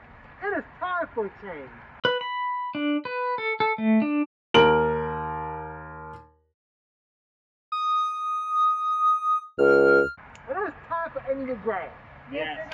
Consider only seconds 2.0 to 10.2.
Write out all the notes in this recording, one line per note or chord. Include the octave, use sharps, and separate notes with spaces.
B4
B5
D4
B4
A4
A4
A3
D4
D#2 A#4 D7 F#7
D#6
C#2 F6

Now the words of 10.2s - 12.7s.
And it is time for Amy McGrath. Yes.